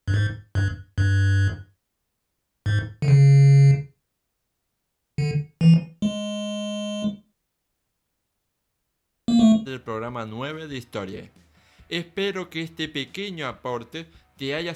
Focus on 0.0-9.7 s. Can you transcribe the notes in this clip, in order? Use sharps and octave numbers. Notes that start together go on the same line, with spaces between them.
G2
G#2
G2
G2
G#2
D3
C#3
D3
E3
G#3
A#3
A3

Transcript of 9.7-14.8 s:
del programa 9 de Historia. Espero que este pequeño aporte te haya